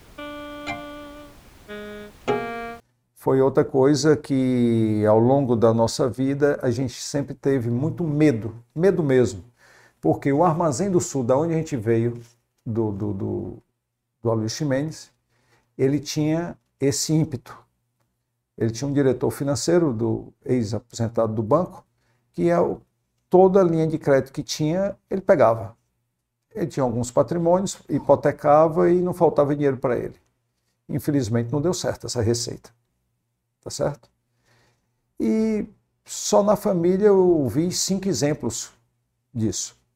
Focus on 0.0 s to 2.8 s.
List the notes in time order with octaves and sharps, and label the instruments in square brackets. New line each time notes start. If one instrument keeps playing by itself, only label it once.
[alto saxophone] D4
[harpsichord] F5 G5 C6
[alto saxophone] G#3
[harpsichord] B2 G#4 [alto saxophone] A#3